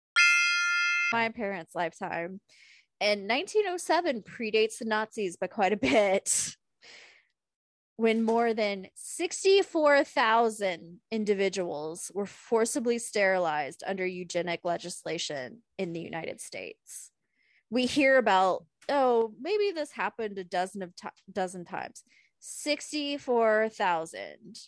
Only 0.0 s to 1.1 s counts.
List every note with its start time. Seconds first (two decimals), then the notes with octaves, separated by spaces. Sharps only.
0.16 F6 A6 C7 D#7 E7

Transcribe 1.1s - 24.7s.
my parents' lifetime. And 1907 predates the Nazis by quite a bit. When more than 64,000 individuals were forcibly sterilized under eugenic legislation in the United States. We hear about, oh, maybe this happened a dozen of ti dozen times. 64,000.